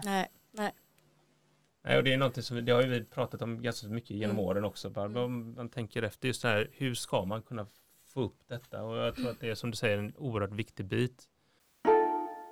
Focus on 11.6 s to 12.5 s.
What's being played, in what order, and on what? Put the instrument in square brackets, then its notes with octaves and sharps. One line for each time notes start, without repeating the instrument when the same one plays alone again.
[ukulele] D#4 F4 A4 G5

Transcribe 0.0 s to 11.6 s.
Nej, nej. Nej, och det är någonting som det har vi pratat om ganska mycket genom mm. åren också. Bara, mm. man tänker efter just det här, hur ska man kunna få upp detta? Och jag tror att det är som du säger en oerhört viktig bit